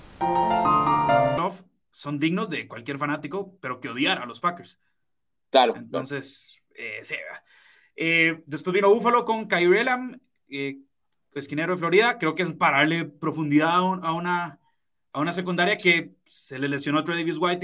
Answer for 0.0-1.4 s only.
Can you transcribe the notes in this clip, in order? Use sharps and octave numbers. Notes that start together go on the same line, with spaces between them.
F3 G5 A#5
G5 A#5
A3
F5 A5
D3 C6 D#6
D3 A#5 D6
C3 D5 F5